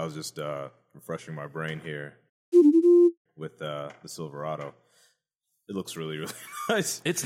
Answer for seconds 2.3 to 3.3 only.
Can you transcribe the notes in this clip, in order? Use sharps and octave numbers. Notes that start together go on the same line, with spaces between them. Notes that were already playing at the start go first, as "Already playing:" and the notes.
F4
D4
E4
F4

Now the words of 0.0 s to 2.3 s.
was just uh, refreshing my brain here